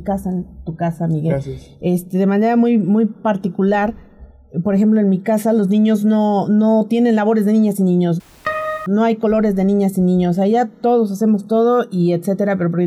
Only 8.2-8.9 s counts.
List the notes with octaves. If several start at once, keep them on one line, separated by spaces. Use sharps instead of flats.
D#5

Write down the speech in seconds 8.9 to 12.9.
no hay colores de niñas y niños, allá todos hacemos todo y etcétera, pero porque